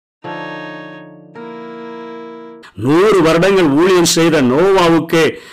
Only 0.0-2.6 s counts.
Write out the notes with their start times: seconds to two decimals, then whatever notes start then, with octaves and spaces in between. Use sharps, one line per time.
0.24 D3 F3 D#4 C#5
1.35 A#3 E4 A#4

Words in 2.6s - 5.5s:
நூறு வருடங்கள் ஊழியம் செய்த நோவாவுக்கே